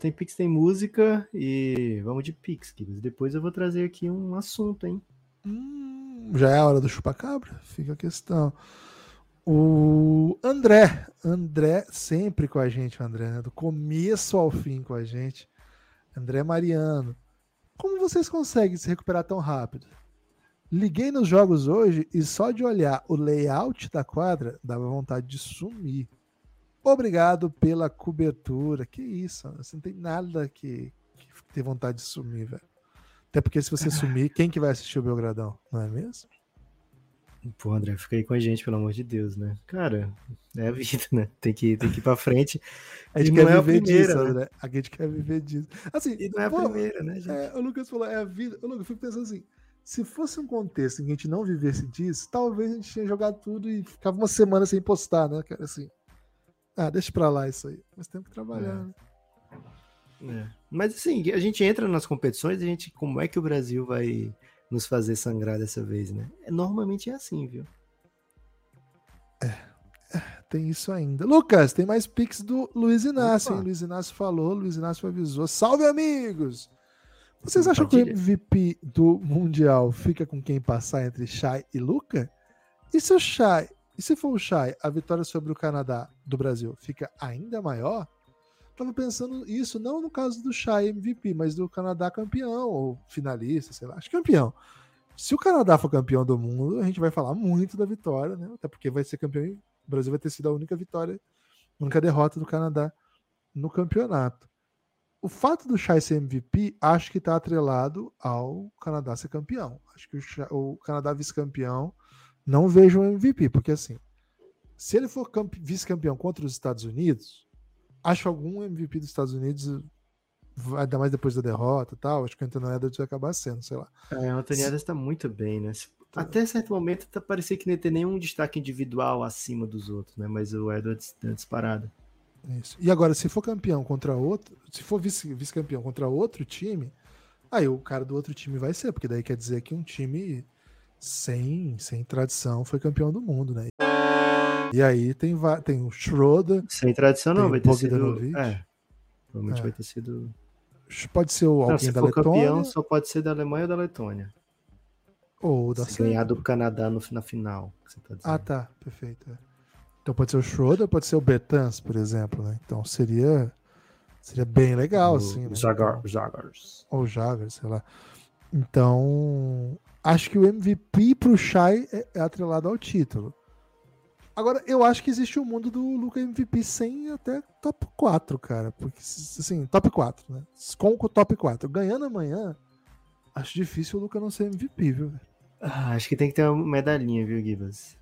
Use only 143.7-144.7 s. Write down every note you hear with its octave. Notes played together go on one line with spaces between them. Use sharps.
D3 C#4